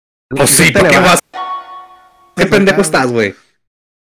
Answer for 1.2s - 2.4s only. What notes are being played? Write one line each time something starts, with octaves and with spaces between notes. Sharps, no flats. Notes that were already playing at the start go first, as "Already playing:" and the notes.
F4 F#5 A#5 C#6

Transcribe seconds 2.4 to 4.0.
¿Qué a pendejo estás, güey?